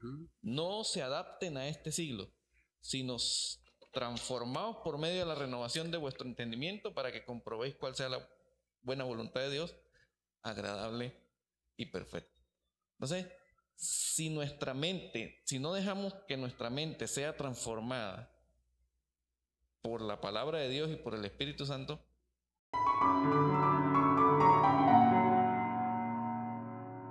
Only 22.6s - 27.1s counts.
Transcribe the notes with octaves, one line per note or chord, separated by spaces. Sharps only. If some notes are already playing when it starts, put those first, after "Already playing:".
B5
C#6
F#2 B5 D6
D3
B5 D6
F#3
E6
B5 D6
F#2
F#2 C#6 E6
D3 B5 D6
F#3 A#5 C#6
F#2 G5 B5
G5
A#2 F#5 A#5
F#3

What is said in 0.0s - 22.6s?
No se adapten a este siglo, sino transformaos por medio de la renovación de vuestro entendimiento para que comprobéis cuál sea la buena voluntad de Dios, agradable y perfecta. Entonces, si nuestra mente, si no dejamos que nuestra mente sea transformada, por la palabra de Dios y por el Espíritu Santo,